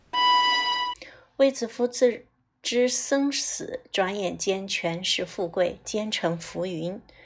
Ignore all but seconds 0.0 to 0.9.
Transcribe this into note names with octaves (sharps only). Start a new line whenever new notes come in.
B5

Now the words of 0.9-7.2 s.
卫子夫自知生死，转眼间全是富贵，兼成浮云。